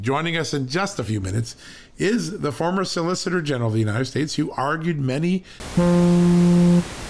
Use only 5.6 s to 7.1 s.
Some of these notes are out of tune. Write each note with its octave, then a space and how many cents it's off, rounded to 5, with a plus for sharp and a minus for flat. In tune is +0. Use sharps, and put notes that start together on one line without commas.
F3 +0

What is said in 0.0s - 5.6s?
Joining us in just a few minutes is the former Solicitor General of the United States who argued many